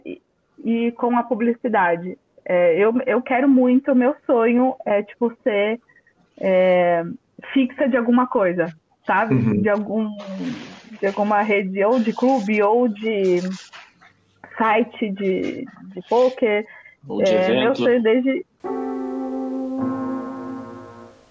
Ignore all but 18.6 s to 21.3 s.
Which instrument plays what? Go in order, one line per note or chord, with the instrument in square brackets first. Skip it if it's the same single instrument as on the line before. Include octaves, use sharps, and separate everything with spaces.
[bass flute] C4 [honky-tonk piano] F#4 G4 A4
[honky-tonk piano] G#1 A#2